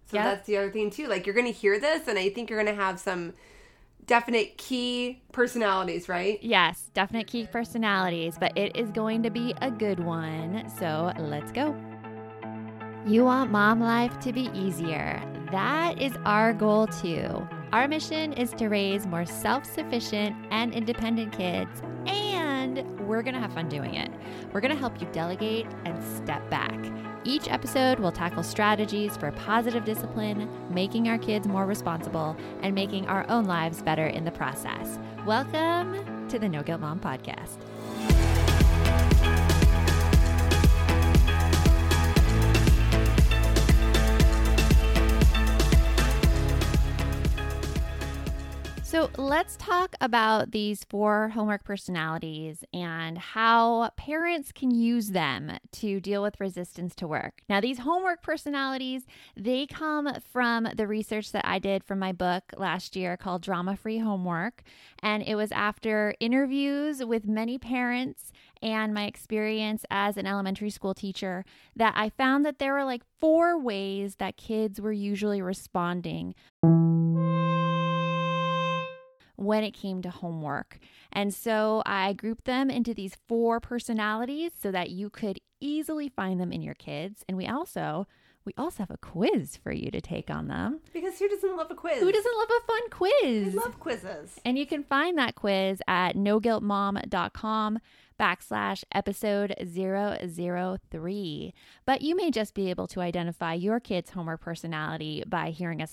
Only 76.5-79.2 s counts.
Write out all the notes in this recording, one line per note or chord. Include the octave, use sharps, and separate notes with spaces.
E3
C5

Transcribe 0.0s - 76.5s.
So yep. that's the other thing, too. Like, you're going to hear this, and I think you're going to have some definite key personalities, right? Yes, definite key personalities, but it is going to be a good one. So let's go. You want mom life to be easier. That is our goal too. Our mission is to raise more self sufficient and independent kids, and we're going to have fun doing it. We're going to help you delegate and step back. Each episode will tackle strategies for positive discipline, making our kids more responsible, and making our own lives better in the process. Welcome to the No Guilt Mom Podcast. So let's talk about these four homework personalities and how parents can use them to deal with resistance to work. Now, these homework personalities, they come from the research that I did from my book last year called Drama Free Homework. And it was after interviews with many parents and my experience as an elementary school teacher that I found that there were like four ways that kids were usually responding